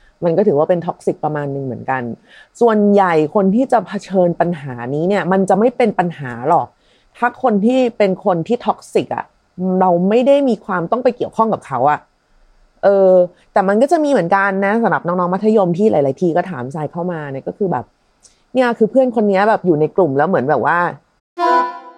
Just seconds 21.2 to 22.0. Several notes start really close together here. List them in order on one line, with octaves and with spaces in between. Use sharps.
F4 E4 B4 C4